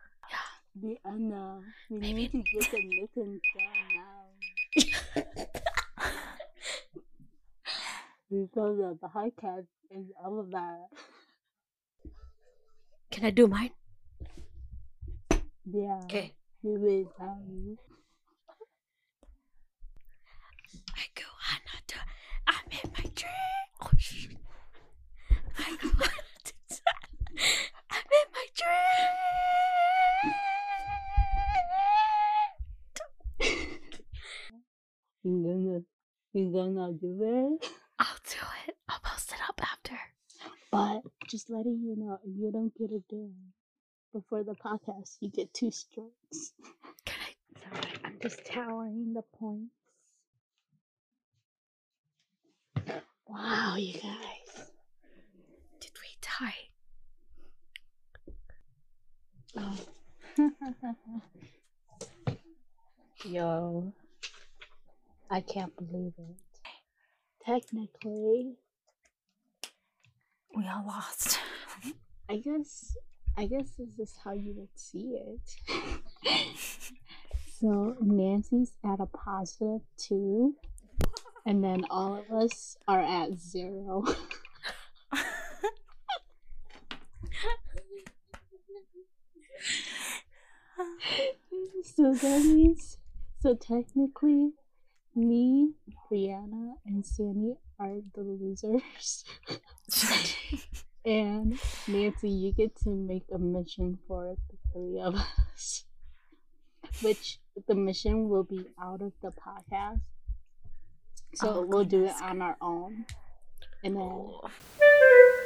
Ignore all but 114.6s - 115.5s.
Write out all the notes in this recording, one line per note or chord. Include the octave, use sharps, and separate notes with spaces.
D5
C5
B4